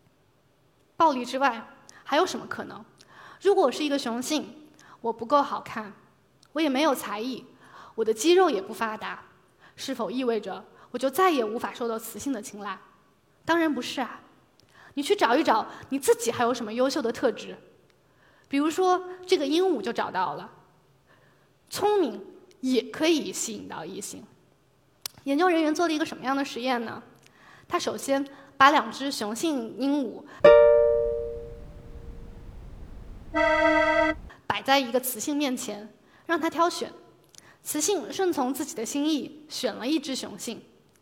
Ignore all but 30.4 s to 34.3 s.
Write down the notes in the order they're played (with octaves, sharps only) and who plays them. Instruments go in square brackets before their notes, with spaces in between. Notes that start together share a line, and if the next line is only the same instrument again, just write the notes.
[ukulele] A#4 D5
[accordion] D#4 E5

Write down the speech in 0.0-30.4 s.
暴力之外，还有什么可能？如果我是一个雄性，我不够好看，我也没有才艺，我的肌肉也不发达，是否意味着我就再也无法受到雌性的青睐？当然不是啊！你去找一找你自己还有什么优秀的特质，比如说这个鹦鹉就找到了，聪明也可以吸引到异性。研究人员做了一个什么样的实验呢？他首先把两只雄性鹦鹉